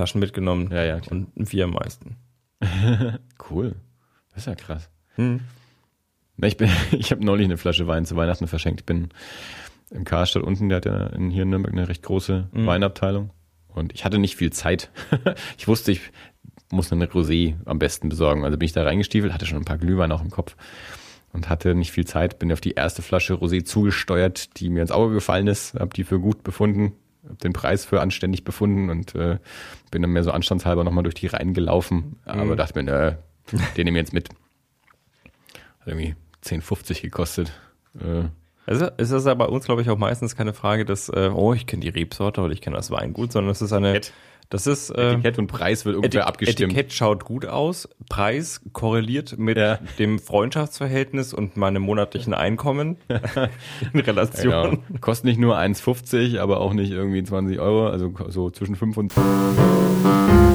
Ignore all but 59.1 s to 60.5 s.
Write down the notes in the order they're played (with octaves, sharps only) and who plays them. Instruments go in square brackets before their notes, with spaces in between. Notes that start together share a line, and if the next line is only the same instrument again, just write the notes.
[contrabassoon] G2 [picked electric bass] B2
[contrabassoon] G1 [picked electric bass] B2 D3 F#3
[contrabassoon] G2
[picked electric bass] C#2 G2 G#3 [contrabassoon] F3